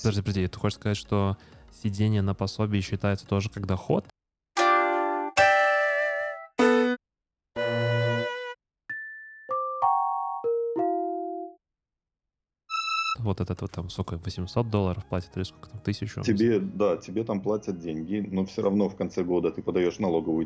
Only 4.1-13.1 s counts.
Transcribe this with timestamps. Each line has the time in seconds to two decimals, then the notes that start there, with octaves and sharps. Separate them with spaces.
4.57 D4 F4 G4
5.37 D5 E5 G5 E7
6.59 B3 A4
7.56 A#2 B4 D5
8.90 A6
9.49 C5 D6
9.82 F#5 G5 A#5 C#6
10.44 A#4
10.76 E4 F#4 F5
12.68 E6